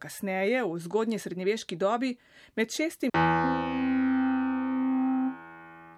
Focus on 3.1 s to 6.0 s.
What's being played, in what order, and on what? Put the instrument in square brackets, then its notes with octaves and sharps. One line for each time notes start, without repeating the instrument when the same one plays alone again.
[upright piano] E2
[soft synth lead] C4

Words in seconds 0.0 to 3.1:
kasneje, v zgodnji srednjeveški dobi, med 6.